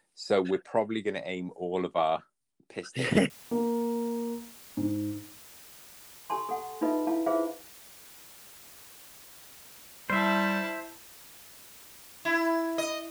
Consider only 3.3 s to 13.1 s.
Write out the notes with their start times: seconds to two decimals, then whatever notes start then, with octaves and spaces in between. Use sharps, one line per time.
3.51 A#3
4.77 G#2
6.30 G4 A4 G#5 A5 C6
6.49 A4 F#5
6.81 D#4 F4 A4 B4 D#5 E5
7.07 E4 F5 A5
7.26 F4 G#4 B4 C5 E5 F5
10.10 G3 E4 C5 E5 A5
12.25 E4
12.78 D#5